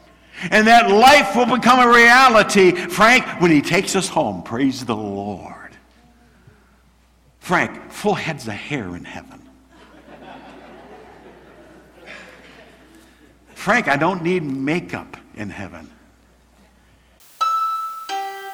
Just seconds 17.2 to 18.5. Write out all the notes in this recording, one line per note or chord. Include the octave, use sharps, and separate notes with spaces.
E6
G4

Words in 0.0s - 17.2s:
And that life will become a reality, Frank, when he takes us home. Praise the Lord. Frank, full heads of hair in heaven. Frank, I don't need makeup in heaven.